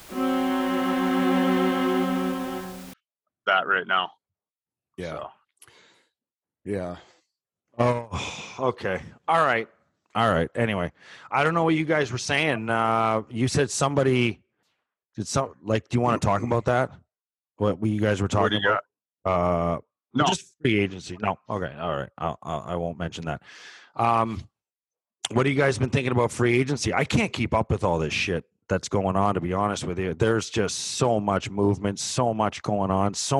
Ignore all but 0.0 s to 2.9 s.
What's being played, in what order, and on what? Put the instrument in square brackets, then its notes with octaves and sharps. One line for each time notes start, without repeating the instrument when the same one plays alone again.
[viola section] F#3 C4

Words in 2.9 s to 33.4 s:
that right now so. Yeah. Oh, okay. All right. All right. Anyway, I don't know what you guys were saying. Uh, you said somebody did some like. Do you want to talk about that? What we you guys were What do talking you got? about? Uh, No. just free agency. No. Okay. All right. I'll, I'll, I won't mention that. Um, what have you guys been thinking about free agency? I can't keep up with all this shit that's going on. To be honest with you, there's just so much movement, so much going on, so